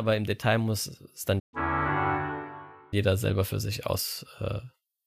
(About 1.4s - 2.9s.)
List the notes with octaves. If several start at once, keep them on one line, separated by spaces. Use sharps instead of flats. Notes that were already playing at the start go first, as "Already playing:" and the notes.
E2 D3 C#4 E4
G2 D3 D4 F#4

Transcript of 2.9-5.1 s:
jeder selber für sich aus, äh,